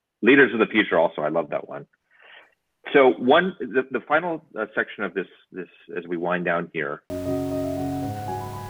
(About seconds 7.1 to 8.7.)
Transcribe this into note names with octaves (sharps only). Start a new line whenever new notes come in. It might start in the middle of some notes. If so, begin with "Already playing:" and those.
Already playing: F#2 D#5
C#3 F#3 D#5
F#2 D#5
E5
C#3 F#3 F#5
F#5
G#2 F#5
F#5
F#3 G#5
B5
B5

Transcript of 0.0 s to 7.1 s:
Leaders of the future also, I love that one. So one, the, the final uh, section of this, this as we wind down here,